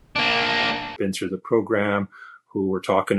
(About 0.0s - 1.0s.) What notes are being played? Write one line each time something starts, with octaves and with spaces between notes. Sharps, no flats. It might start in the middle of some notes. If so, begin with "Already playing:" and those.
A#3 D4